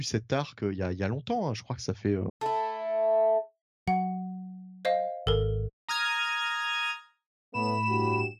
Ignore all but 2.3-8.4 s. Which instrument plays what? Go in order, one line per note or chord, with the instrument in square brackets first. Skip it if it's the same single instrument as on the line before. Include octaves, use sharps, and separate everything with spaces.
[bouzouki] A3 E4
[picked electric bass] F#3 [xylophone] F#5
[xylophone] C5 D#5 F5
[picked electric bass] G#1 [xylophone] A4 A#4
[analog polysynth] A#5 D#6 F6 G#6
[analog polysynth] A2 E7 [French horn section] A3 B3 [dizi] B5
[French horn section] G2 F#4 G4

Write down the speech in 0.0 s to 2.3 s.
cet arc il y a, y a longtemps. Hein, je crois que ça fait.